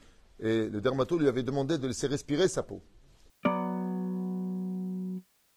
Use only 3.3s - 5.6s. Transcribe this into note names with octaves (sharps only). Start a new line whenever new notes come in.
F#3 B3 D5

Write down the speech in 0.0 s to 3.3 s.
Et le dermato lui avait demandé de laisser respirer sa peau.